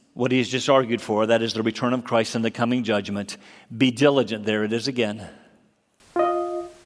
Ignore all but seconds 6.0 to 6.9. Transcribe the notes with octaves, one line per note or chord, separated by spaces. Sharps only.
F4 D#5